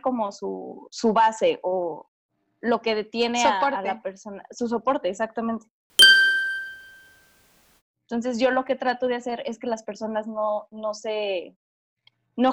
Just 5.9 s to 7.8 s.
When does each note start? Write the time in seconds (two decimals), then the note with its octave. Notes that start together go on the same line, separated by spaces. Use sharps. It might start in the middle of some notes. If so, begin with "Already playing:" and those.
5.99 G6 G7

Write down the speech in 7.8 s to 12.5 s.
Entonces yo lo que trato de hacer es que las personas no, no se, no